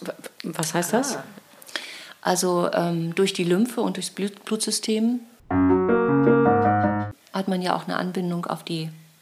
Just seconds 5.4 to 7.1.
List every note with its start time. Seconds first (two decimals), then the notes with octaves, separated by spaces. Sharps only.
5.50 F#2
5.69 F#3
5.89 A#3
6.08 C#3
6.27 A#3
6.45 G#2
6.65 G#2
6.83 G#2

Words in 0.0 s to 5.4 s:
Was heißt das? Also ähm, durch die Lymphe und durchs Blutsystem